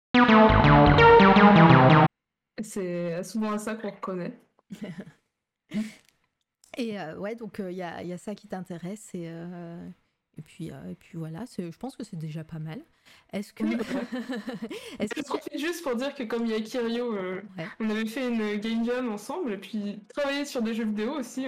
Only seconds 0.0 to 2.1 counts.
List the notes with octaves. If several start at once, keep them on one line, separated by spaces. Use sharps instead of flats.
B3
A3
G#1
D3
F#1
A#4
G3
G#3
E3
C3
D#3